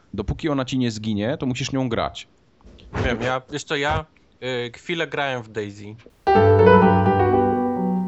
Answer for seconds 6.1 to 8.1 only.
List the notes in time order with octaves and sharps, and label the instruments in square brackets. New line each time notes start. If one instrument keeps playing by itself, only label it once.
[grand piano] G4
G2 A4
F#3 A4
B4
A4
G2 G4
G2 G4
F#4
B3 G4
B3
F#3